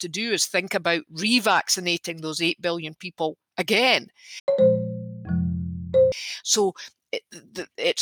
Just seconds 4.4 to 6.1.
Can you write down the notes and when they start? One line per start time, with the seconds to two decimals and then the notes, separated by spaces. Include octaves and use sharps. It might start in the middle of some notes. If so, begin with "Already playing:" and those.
4.48 C#5
4.58 A#2 F3 G#3 C5
5.25 F2 C3 F3 G#3
5.93 A#2 C5